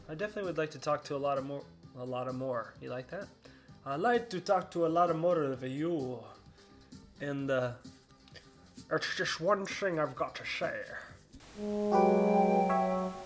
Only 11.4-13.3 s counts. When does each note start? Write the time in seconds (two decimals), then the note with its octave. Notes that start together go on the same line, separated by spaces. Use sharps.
11.57 G#3
11.92 F#3 F#4 G4 B4 G5
12.70 C#5 E5